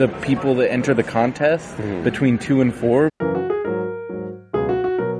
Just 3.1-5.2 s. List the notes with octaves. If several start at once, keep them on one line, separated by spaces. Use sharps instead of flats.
F#2 C#3 E3 A#4
F#4
G#4
G#2 F#3 A#4
G#2 F#3
C#2 B2 F#3 G#4
F#4
F#4
B2 F#3 A#4